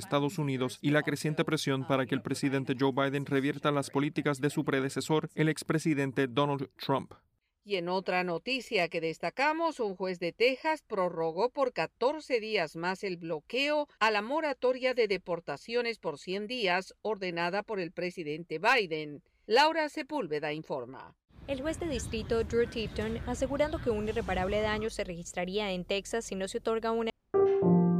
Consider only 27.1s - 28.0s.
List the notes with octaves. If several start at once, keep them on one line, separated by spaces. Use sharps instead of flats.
G4
F3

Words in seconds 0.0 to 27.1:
Estados Unidos y la creciente presión para que el presidente Joe Biden revierta las políticas de su predecesor, el expresidente Donald Trump. Y en otra noticia que destacamos, un juez de Texas prorrogó por 14 días más el bloqueo a la moratoria de deportaciones por 100 días ordenada por el presidente Biden. Laura Sepúlveda informa. El juez de distrito Drew Tipton, asegurando que un irreparable daño se registraría en Texas si no se otorga una